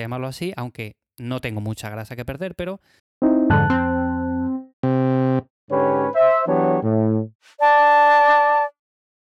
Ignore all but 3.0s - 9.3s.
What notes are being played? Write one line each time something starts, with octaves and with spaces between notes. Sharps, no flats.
C4 D#4 E4
F2 G#2 D3 A5 F#6
C4
C3
G#2 D3 C#4 G4 B4 C#5
C5 E5
E3 F#3 B3 D4 G4 C#5
A2
D5 A5